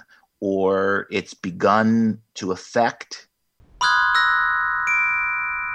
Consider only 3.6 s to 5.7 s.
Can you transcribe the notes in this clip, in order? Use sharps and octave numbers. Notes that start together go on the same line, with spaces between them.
B5 C6 D#6 F6 F#6 G#6
E6 F#6 A#6
D7